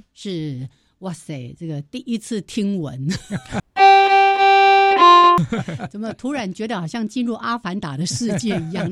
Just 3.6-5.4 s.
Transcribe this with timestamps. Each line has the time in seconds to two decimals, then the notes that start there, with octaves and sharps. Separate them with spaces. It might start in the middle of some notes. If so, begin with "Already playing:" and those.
3.77 G4
4.08 G4
4.38 G4
4.98 F4